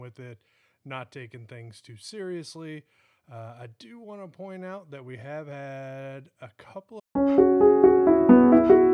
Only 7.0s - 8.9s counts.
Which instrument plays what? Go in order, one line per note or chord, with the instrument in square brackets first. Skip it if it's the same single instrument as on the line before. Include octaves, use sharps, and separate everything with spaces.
[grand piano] C#4
F#4
G#4
F#4
E4
B3
E4
F#4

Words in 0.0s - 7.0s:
with it, not taking things too seriously. Uh, I do want to point out that we have had a couple